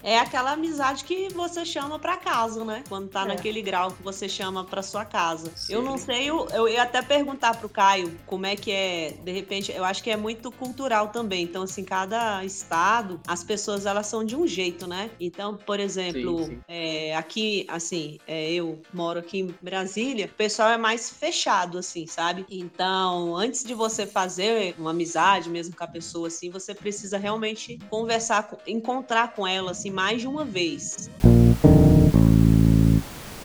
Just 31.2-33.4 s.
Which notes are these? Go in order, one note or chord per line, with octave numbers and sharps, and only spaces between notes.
A#1 A#2
D#1 F2 D3 D#3
A1